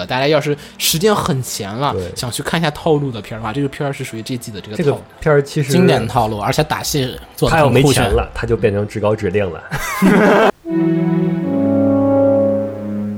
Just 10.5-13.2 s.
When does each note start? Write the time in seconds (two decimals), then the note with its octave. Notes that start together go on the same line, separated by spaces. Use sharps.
10.66 E3 F#3 E4 F#4
11.43 G#2 G3 A3 C#4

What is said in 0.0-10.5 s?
大家要是时间很闲了，想去看一下套路的片儿的话，这个片儿是属于这季的这个这个套路。片儿其实经典套路，而且打戏做的他要。没钱了，他就变成至高指令了。